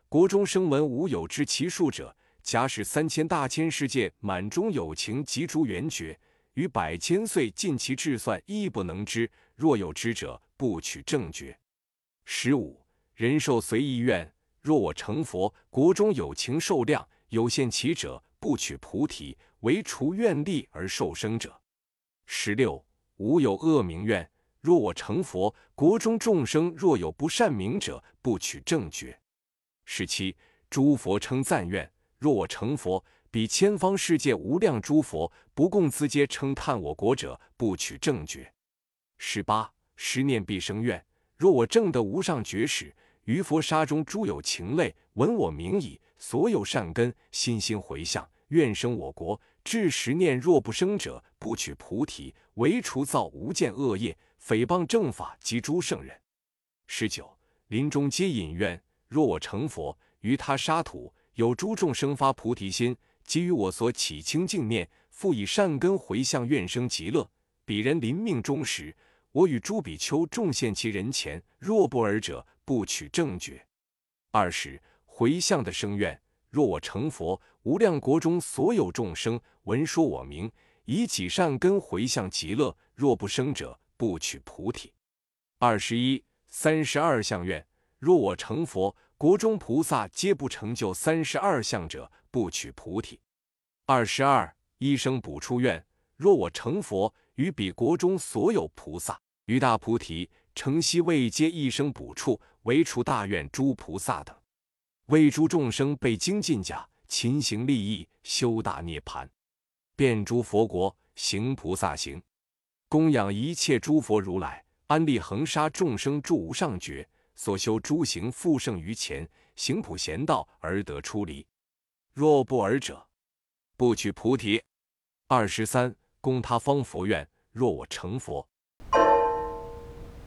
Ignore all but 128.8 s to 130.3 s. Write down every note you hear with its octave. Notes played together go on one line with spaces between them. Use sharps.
D#4 A#4 C#5 E5 A5 C6